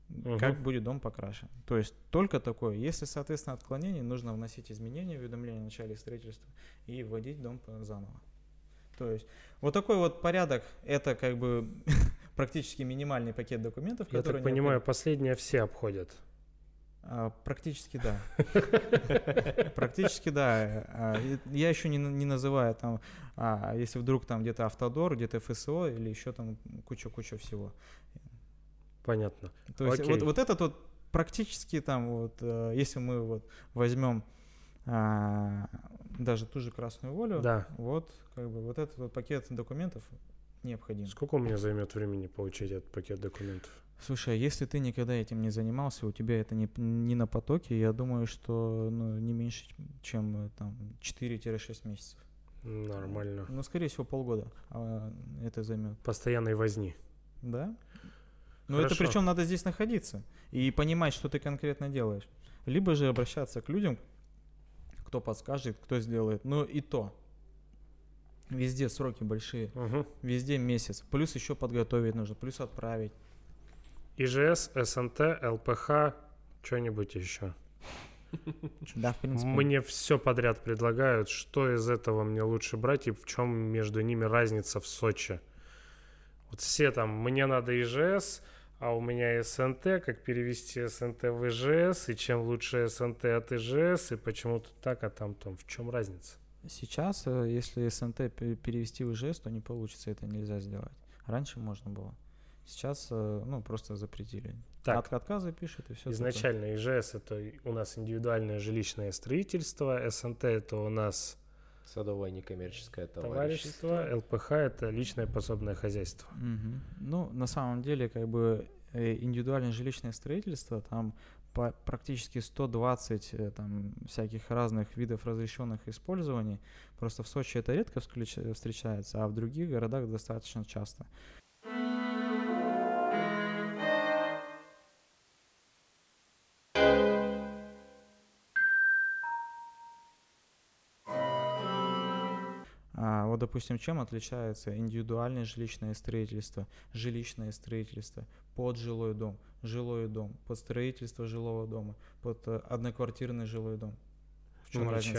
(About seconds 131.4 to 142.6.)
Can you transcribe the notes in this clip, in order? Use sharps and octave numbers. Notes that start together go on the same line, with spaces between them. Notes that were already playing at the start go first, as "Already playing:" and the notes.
A3 B3
B1 F4
E3 G#3
D#3 D4 C5 D#5
C#2 G#3 B4 C5 G5 G6
G6
A#5
A2 C3 A#3 D#5 B5
B2 F#3 G3 C4 A4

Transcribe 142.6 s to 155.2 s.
А, вот, допустим, чем отличается индивидуальное жилищное строительство, жилищное строительство под жилой дом, жилой дом, под строительство жилого дома, под э, одноквартирный жилой дом? В чем ну, разница?